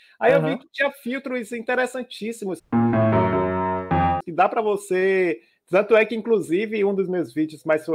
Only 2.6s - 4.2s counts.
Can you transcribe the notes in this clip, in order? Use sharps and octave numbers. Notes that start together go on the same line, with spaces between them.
A#2
A2
F#2
F#2
F2